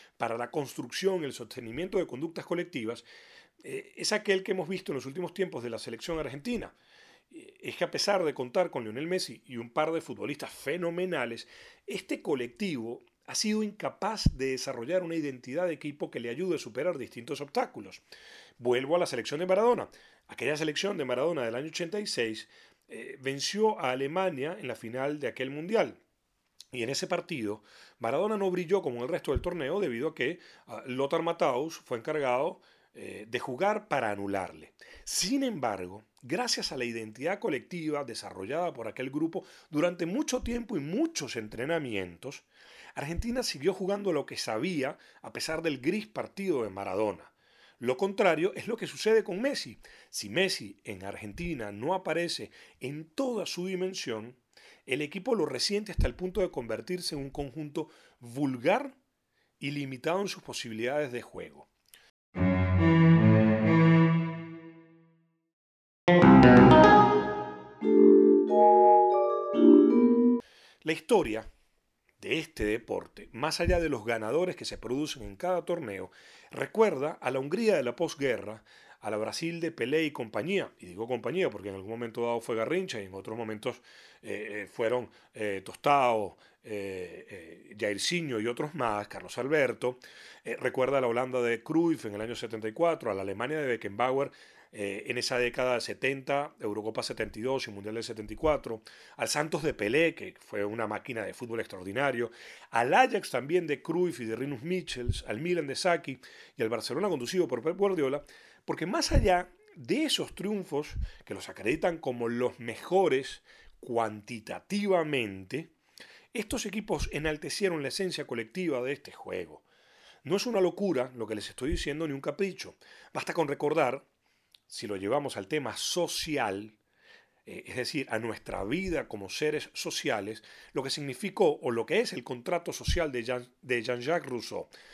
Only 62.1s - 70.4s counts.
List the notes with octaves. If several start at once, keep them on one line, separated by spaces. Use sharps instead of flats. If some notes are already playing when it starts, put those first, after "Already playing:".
F#2
E3
A2
E3
F3
C2
B2
C2
D#4
G#4
A3 D4 F4 G4 A4
F#4 A#4 D#5 G#5
G#4 D5 D6
G#4
A#3 D4 E4 F4 G4 G#4
B3 A#4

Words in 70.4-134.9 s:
La historia de este deporte, más allá de los ganadores que se producen en cada torneo, recuerda a la Hungría de la posguerra, a la Brasil de Pelé y compañía, y digo compañía porque en algún momento dado fue Garrincha y en otros momentos eh, eh, fueron eh, Tostao, eh, Jairzinho y otros más, Carlos Alberto, recuerda a la Holanda de Cruyff en el año 74, a la Alemania de Beckenbauer en esa década de 70, Eurocopa 72 y Mundial del 74, al Santos de Pelé, que fue una máquina de fútbol extraordinario, al Ajax también de Cruyff y de Rinus Michels, al Milan de Saki y al Barcelona conducido por Pep Guardiola, porque más allá de esos triunfos que los acreditan como los mejores cuantitativamente, estos equipos enaltecieron la esencia colectiva de este juego. No es una locura lo que les estoy diciendo ni un capricho. Basta con recordar, si lo llevamos al tema social, es decir, a nuestra vida como seres sociales, lo que significó o lo que es el contrato social de Jean-Jacques Rousseau.